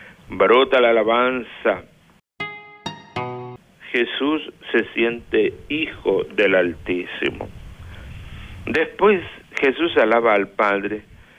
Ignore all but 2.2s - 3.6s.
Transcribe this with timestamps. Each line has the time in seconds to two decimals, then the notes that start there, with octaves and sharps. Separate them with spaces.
2.40 G#4
2.86 A#5
3.16 B2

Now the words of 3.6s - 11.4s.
Jesús se siente hijo del Altísimo. Después Jesús alaba al Padre